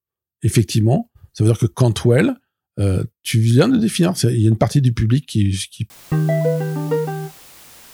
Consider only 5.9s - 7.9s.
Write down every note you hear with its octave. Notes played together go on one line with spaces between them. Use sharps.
D#3 G4
E5
B4
G4
D4
A#4
G4